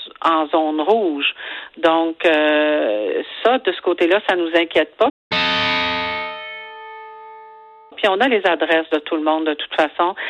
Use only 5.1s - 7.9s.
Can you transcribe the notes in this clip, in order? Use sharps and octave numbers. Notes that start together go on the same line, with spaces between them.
A4 D#5